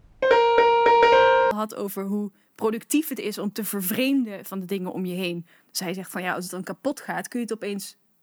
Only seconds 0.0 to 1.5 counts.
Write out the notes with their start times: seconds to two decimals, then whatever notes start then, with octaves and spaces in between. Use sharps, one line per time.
0.22 C5
0.31 A#4
0.58 A#4
0.86 A#4
1.03 A#4
1.12 C5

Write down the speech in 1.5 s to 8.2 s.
had over hoe productief het is om te vervreemden van de dingen om je heen. Dus hij zegt van ja, als het dan kapot gaat, kun je het opeens